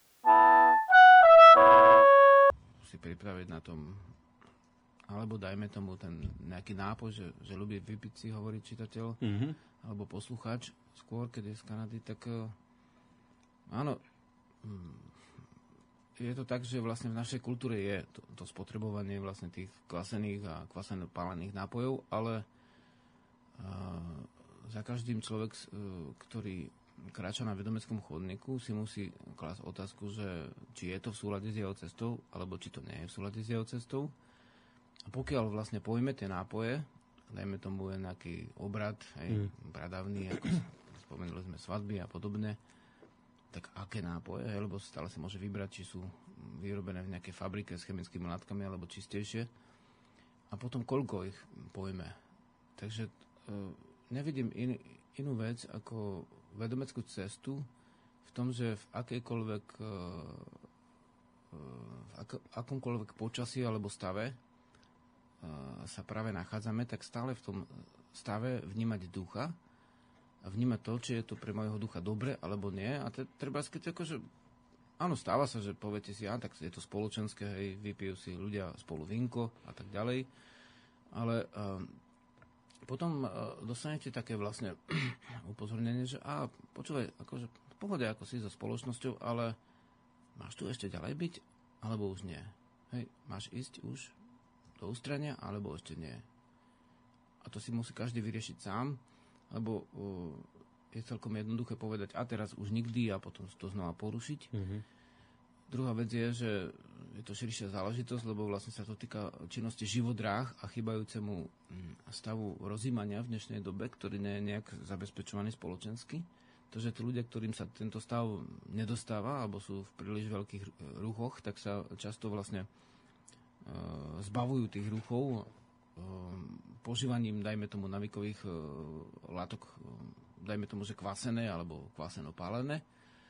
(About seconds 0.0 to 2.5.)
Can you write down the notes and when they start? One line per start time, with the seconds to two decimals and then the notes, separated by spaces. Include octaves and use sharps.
0.25 B3 E4 A5
0.90 F#5
1.22 E5
1.54 B3 E4 C#5